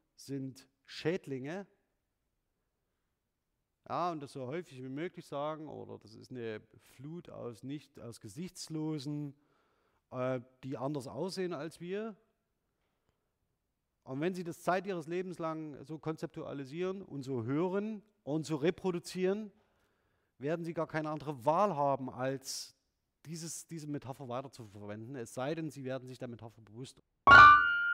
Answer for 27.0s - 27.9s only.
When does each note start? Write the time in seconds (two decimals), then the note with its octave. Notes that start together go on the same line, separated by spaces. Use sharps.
27.27 C#6
27.31 F6
27.34 F#6
27.38 D6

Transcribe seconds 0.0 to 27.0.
sind Schädlinge, ja, und das so häufig wie möglich sagen, oder das ist eine Flut aus nicht, aus Gesichtslosen, äh, die anders aussehen als wir, Und wenn Sie das Zeit Ihres Lebens lang so konzeptualisieren und so hören und so reproduzieren, werden Sie gar keine andere Wahl haben, als dieses, diese Metapher weiter zu verwenden, es sei denn, Sie werden sich der Metapher bewusst